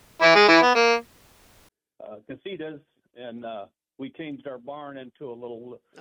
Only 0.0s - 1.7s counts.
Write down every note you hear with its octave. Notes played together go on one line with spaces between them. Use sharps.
E3 E4
G#3 G#4
E3 E4
B3
A#3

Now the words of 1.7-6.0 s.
uh, casitas, and uh, we changed our barn into a little